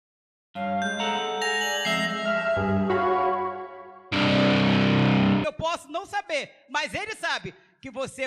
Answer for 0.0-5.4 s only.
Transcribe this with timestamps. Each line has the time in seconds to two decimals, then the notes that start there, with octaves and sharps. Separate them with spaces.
0.55 G2 C#5 F5
0.82 G#3 G6
1.00 A4 F#5 A#5
1.42 G#5 A#6 F7
1.61 D5 F#7
1.85 F2 G#3 E5 A#6 C7
2.25 E5 F6
2.57 G2 G#4
2.90 F#4 C#5 F5 B5
4.12 C2 G2